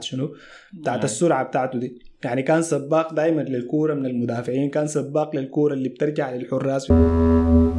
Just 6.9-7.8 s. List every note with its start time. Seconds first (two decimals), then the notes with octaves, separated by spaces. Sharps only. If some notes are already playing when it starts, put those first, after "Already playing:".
Already playing: E2
7.50 E2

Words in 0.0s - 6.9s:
شنو؟ بتاعت نعم. السرعة بتاعته دي يعني كان سباق دائما للكورة من المدافعين كان سباق للكورة اللي بترجع للحراس